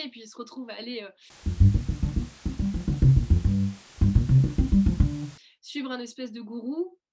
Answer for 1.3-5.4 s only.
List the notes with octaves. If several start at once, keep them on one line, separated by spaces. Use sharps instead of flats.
F2
G2
A#2
D3
D3
A#3
C4
G3
F3
D3
C3
A#2
F2
G2
G2
A#2
C3
D4
C4
G3
F3
D3